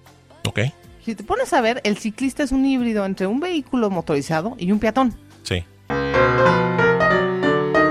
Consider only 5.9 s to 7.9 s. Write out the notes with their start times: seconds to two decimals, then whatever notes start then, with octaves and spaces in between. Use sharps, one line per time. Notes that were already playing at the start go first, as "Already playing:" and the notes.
Already playing: C#2
6.14 B2 C5
6.38 C5
6.45 F3 B4
6.78 C3 A#4
7.00 D#5
7.10 F#3 D5
7.43 D3 D5
7.75 D#3 D#5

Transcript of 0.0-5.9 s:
Ok. Si te pones a ver, el ciclista es un híbrido entre un vehículo motorizado y un peatón. Sí.